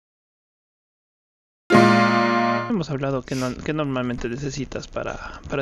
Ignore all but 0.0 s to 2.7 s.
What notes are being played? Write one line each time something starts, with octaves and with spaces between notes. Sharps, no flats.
A#2 G#3 F4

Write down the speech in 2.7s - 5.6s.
hemos hablado que, no- que normalmente necesitas para, para